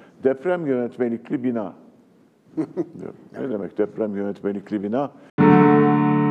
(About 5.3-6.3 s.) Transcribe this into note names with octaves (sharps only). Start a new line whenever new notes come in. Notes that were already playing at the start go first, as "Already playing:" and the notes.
D3 F#3 A3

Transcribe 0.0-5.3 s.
Deprem yönetmelikli bina. Ne demek deprem yönetmelikli bina?